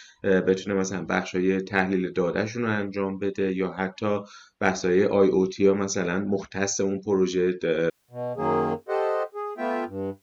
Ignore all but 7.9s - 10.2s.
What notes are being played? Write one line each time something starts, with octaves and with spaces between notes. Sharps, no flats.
B2
F#2 D#3 F#3 A#3 G#4
G4 A4 C5 D#5 F#5
G#4
A3 B3 F4 E5 G5
G2